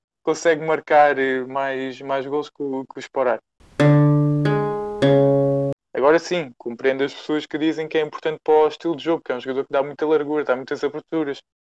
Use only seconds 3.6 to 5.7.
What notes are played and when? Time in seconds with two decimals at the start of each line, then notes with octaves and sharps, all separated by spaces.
3.80 D3
4.45 G#3
5.02 C#3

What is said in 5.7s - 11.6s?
Agora sim, compreendo as pessoas que dizem que é importante para o estilo de jogo, que é um jogador que dá muita largura, dá muitas aberturas.